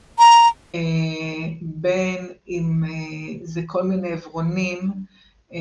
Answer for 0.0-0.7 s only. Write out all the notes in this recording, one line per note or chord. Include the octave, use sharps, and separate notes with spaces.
A#5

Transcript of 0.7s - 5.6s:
בין אם זה כל מיני עברונים,